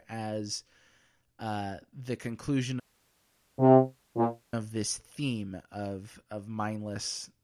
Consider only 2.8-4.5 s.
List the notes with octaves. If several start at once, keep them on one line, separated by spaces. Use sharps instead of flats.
C3
A#2